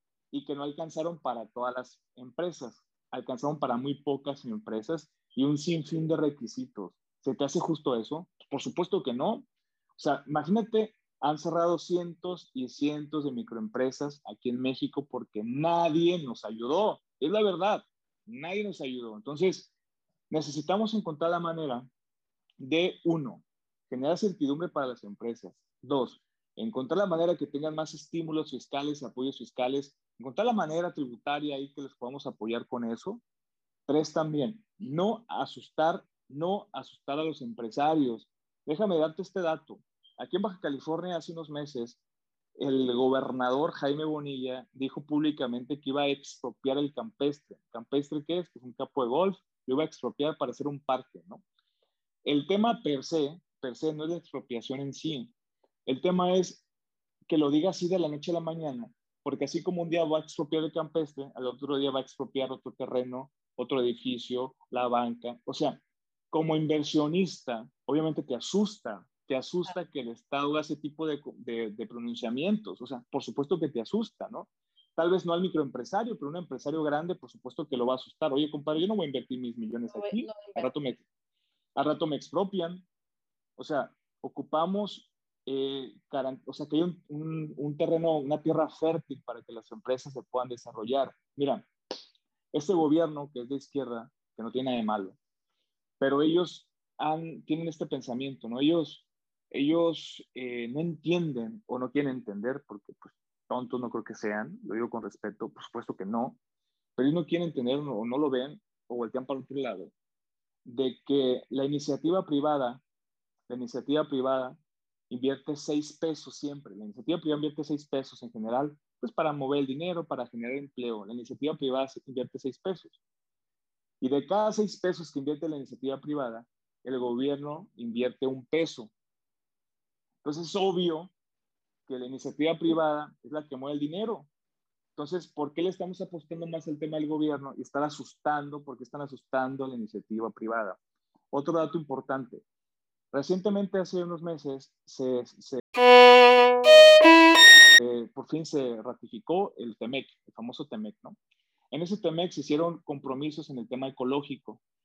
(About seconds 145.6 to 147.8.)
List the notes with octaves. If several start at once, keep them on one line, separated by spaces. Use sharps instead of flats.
B3
D#5
E4
A#6